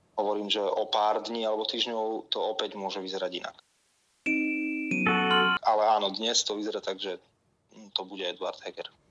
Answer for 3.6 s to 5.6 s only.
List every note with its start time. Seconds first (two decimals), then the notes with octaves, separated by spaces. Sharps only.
4.26 C4 D#4 D7 E7
4.91 F#3 B3 C#4 D#7
5.07 F#4 A4
5.31 C6 F6 F#7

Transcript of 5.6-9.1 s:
Ale áno, dnes to vyzerá tak, že to bude Edward Heger.